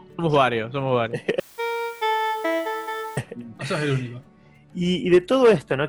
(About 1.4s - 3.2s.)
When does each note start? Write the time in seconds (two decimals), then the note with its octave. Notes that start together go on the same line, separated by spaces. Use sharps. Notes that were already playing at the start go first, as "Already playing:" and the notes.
1.58 A#4
2.02 A4
2.44 E4
2.65 A4
2.87 A4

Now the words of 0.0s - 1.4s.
Somos varios, somos varios.